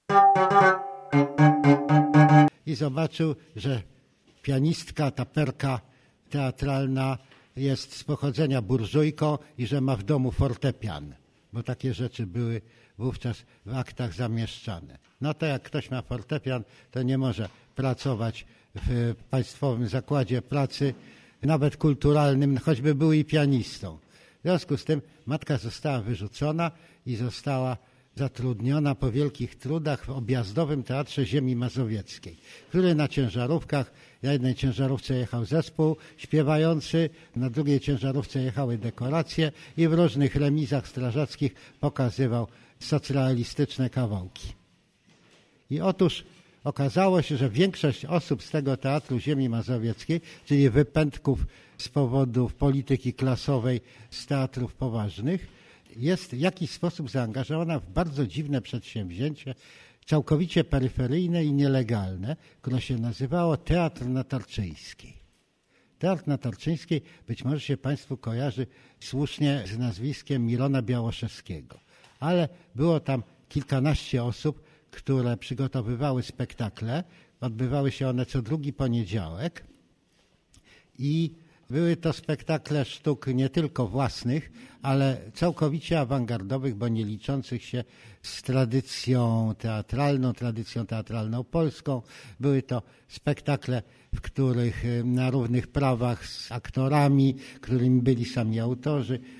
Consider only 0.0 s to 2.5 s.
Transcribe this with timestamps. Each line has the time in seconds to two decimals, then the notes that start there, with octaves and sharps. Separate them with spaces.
0.09 G3
0.35 F#3
0.50 G3
0.61 F#3
1.13 C#3
1.38 D3
1.64 C#3
1.89 D3
2.14 D3
2.29 D3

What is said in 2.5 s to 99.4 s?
i zobaczył, że pianistka, ta perka teatralna jest z pochodzenia burżujką i że ma w domu fortepian, bo takie rzeczy były wówczas w aktach zamieszczane. No to jak ktoś ma fortepian, to nie może pracować w Państwowym Zakładzie Pracy, nawet kulturalnym, choćby był i pianistą. W związku z tym matka została wyrzucona i została zatrudniona po wielkich trudach w objazdowym Teatrze Ziemi Mazowieckiej, który na ciężarówkach, na jednej ciężarówce jechał zespół śpiewający, na drugiej ciężarówce jechały dekoracje i w różnych remizach strażackich pokazywał socrealistyczne kawałki. I otóż okazało się, że większość osób z tego Teatru Ziemi Mazowieckiej, czyli wypędków z powodów polityki klasowej z teatrów poważnych, jest w jakiś sposób zaangażowana w bardzo dziwne przedsięwzięcie, całkowicie peryferyjne i nielegalne, które się nazywało Teatr Natarczyński. Teatr Natarczyński być może się Państwu kojarzy słusznie z nazwiskiem Milona Białoszewskiego, ale było tam kilkanaście osób, które przygotowywały spektakle. Odbywały się one co drugi poniedziałek i były to spektakle sztuk nie tylko własnych, ale całkowicie awangardowych, bo nie liczących się z tradycją teatralną, tradycją teatralną polską. Były to spektakle, w których e, na równych prawach z aktorami, którymi byli sami autorzy,